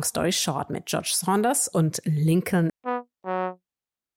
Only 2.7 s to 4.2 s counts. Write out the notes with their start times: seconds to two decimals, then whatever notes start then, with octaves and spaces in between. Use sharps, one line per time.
2.86 B3
3.25 F#3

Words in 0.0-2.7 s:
Story Short mit George Saunders und Lincoln